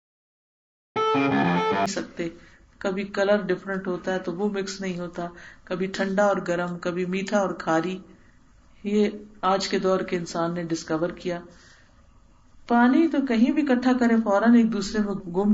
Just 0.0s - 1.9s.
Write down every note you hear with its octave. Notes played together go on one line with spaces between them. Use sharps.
A4
C#3
C#2
F2
A4
G2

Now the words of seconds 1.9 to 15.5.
سکتے۔ کبھی کلر ڈفرنٹ ہوتا ہے تو وہ مکس نہیں ہوتا۔ کبھی ٹھنڈا اور گرم، کبھی میٹھا اور کھاری۔ یہ آج کے دور کے انسان نے ڈسکور کیا۔ پانی تو کہیں بھی کٹھا کرے، فوراً ایک دوسرے میں گم